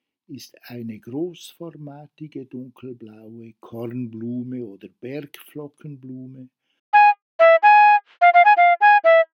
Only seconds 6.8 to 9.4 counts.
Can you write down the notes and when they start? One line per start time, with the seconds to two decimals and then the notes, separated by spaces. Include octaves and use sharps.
6.93 G#5
7.39 E5
7.63 G#5
8.22 F5
8.34 F5
8.45 G#5
8.57 F5
8.81 G#5
9.04 E5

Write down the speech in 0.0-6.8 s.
ist eine großformatige dunkelblaue Kornblume oder Bergflockenblume